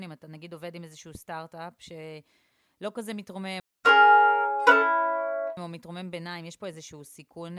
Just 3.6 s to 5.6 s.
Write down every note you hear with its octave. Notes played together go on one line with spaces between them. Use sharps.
C#4 F4 G#4 A#4
C#4 E4 A4 B4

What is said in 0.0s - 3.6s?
אם אתה נגיד עובד עם איזשהו סטארט-אפ שלא כזה מתרומם